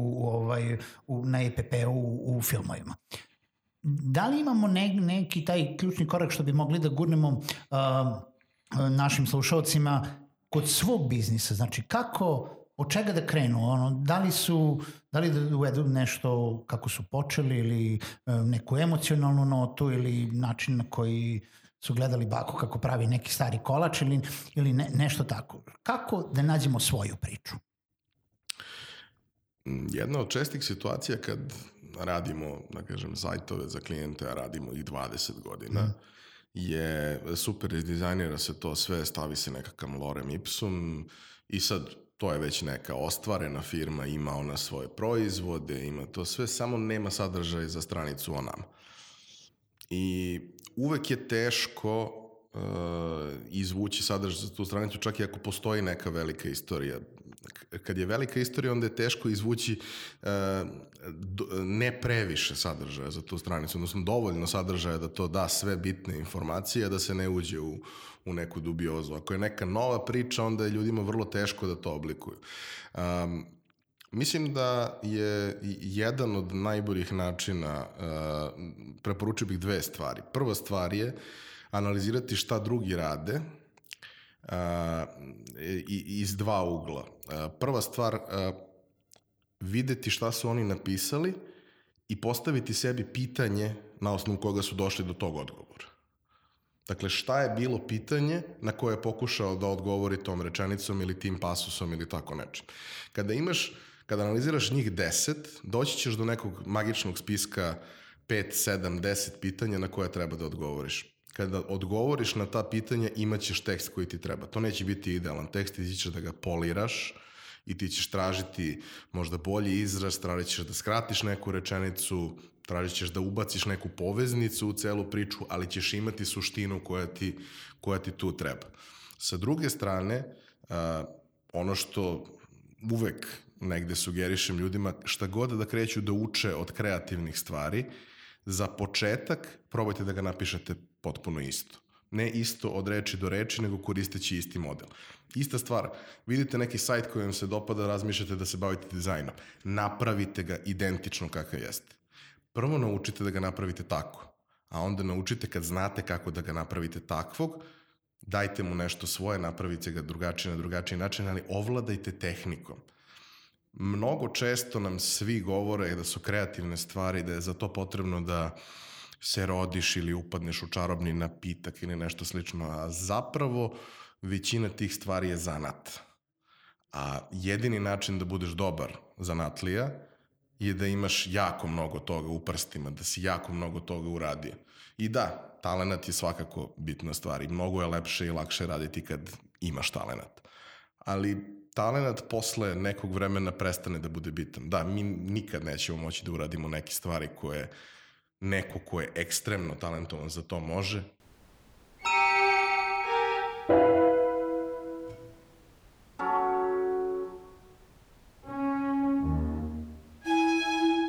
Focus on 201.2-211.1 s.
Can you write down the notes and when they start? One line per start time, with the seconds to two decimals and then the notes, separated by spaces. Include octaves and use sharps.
202.05 G4 A#5 E6 C#7 D#7
203.04 G4 A#4 G#5
203.69 E4 B4 E5 F5
206.19 F#3 C#4 A4
208.47 C#4
209.19 D#2
210.26 E4 G#5